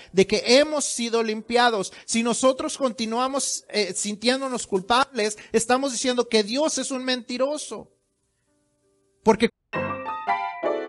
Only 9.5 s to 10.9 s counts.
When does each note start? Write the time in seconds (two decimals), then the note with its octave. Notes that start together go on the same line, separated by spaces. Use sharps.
9.73 G1 C5 C6 A#6 E7
9.88 C4 D6
10.06 A5 D#6
10.27 F5 G5 A5 B5 B6 D7
10.62 C4 E4 F#4 G#4 A4 D5